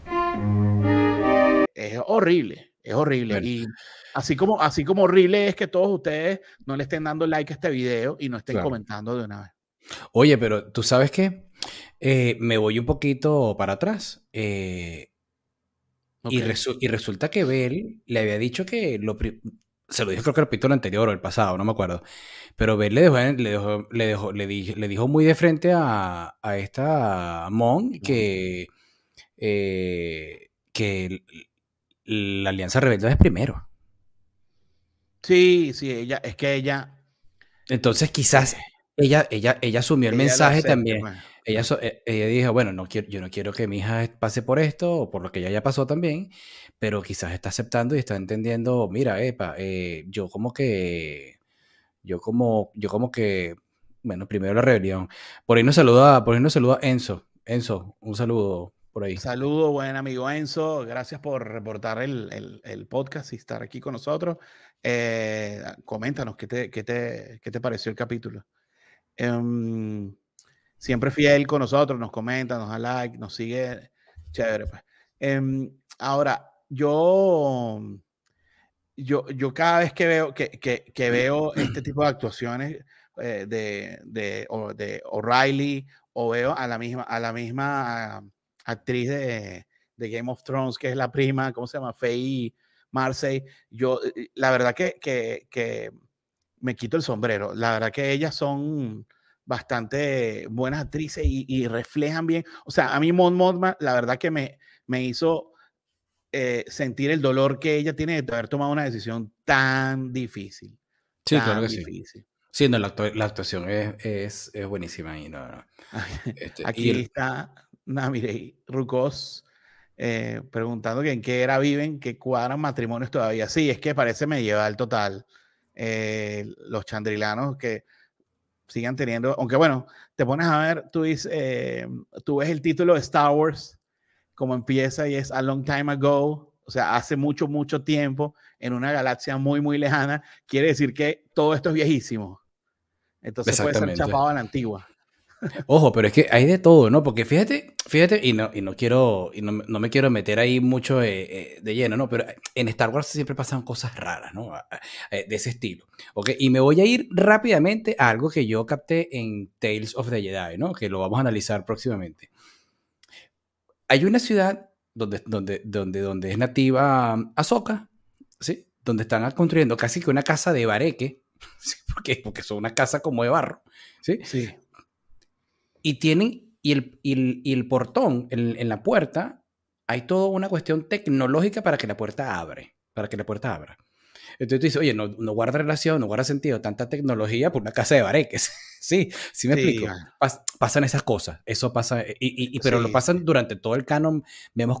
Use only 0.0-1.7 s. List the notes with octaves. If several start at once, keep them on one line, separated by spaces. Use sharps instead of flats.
F4
G#2
D4 G#4 A#4
C4 D#4 G4 D5 D#5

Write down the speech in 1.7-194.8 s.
horrible, es horrible. Y así como, así como horrible es que todos ustedes no le estén dando like a este video y no estén comentando de una vez. Oye, pero tú sabes qué, eh, me voy un poquito para atrás. Eh, y, y, resulta que Bell le había dicho que lo, se lo dijo creo que el capítulo anterior o el pasado, no me acuerdo. Pero Ben le dejó, le dejó, le dejó, le dijo, le dijo muy de frente a, a esta Mon que, eh, que la Alianza Rebelde es primero. Sí, sí, ella, es que ella. Entonces quizás eh, ella, ella, ella asumió el mensaje también. Pues. Ella, eh, ella dijo, bueno, no quiero, yo no quiero que mi hija pase por esto o por lo que ella ya pasó también, pero quizás está aceptando y está entendiendo, mira, epa, eh, yo como que, yo como, yo como que, bueno, primero la rebelión. Por ahí nos saluda, por ahí nos saluda Enzo. Enzo, un saludo por ahí. Saludo, buen amigo Enzo. Gracias por reportar el, el, podcast y estar aquí con nosotros. Eh, coméntanos qué te, qué, te, qué te pareció el capítulo. Em, siempre fiel con nosotros, nos comenta, nos da like, nos sigue. Chévere, pues. Em, ahora, yo, yo, yo cada vez que veo, que, que, veo este tipo de actuaciones eh, de, de, de O'Reilly o veo a la misma, a la misma actriz de, de, Game of Thrones, que es la prima, ¿cómo se llama? Faye Marseille. Yo, eh, la verdad que, que, que me quito el sombrero. La verdad que ellas son bastante buenas actrices y, reflejan bien. O sea, a mí Mon Mothma, la verdad que me, me hizo eh, sentir el dolor que ella tiene de haber tomado una decisión tan difícil. Sí, claro que sí. Sí, no, la, actuación es, es, buenísima. Y no, este, Aquí está Namirei Rucos eh, preguntando que en qué era viven, que cuadran matrimonios todavía. Sí, es que parece medieval total. Eh, los chandrilanos que sigan teniendo, aunque bueno, te pones a ver, tú, dices, eh, tú ves el título de Star Wars, como empieza y es A Long Time Ago, o sea, hace mucho, mucho tiempo, en una galaxia muy, muy lejana, quiere decir que todo esto es viejísimo. Entonces puede ser chapado a la antigua. Ojo, pero es que hay de todo, ¿no? Porque fíjate, fíjate, y no, y no quiero, y no, me quiero meter ahí mucho eh, eh, de lleno, ¿no? Pero en Star Wars siempre pasan cosas raras, ¿no? Eh, de ese estilo. ¿Ok? Y me voy a ir rápidamente a algo que yo capté en Tales of the Jedi, ¿no? Que lo vamos a analizar próximamente. Hay una ciudad donde, donde, donde, donde es nativa Ahsoka, ¿sí? Donde están construyendo casi que una casa de bareque, ¿sí? porque, porque son una casa como de barro, ¿sí? Sí y tienen, y el, y el, portón en, la puerta, hay toda una cuestión tecnológica para que la puerta abre, para que la puerta abra. Entonces tú dices, oye, no, no guarda relación, no guarda sentido tanta tecnología por una casa de bareques. sí, sí me explico. pasan esas cosas, eso pasa, y, y, pero lo pasan durante todo el canon, vemos